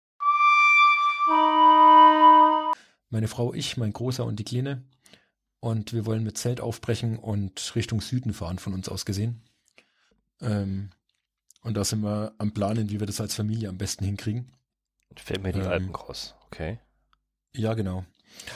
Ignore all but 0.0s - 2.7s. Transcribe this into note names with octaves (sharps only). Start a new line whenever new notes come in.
D6
D#4 B5